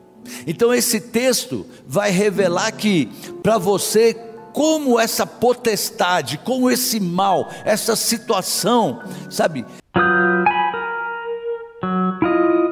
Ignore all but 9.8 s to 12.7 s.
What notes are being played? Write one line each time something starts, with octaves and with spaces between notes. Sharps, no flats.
F#3 F4 B4 D#6 G6
G#5 B5
A#4
F#3
E4 F4 D#5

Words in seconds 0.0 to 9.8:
Então esse texto vai revelar que para você como essa potestade, como esse mal, essa situação, sabe,